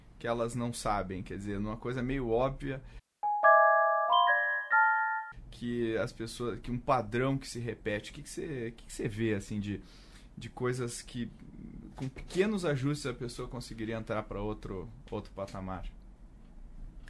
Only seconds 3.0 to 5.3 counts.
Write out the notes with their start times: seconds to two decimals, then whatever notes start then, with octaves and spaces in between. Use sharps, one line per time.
3.23 G#5
3.43 D#5 E5 G#5 D6 G#6
4.08 F5 B5 C6 G7
4.27 D5 G#6 A#6
4.71 A5 F6 A6 A#6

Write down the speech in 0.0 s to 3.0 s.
que elas não sabem, quer dizer, numa coisa meio óbvia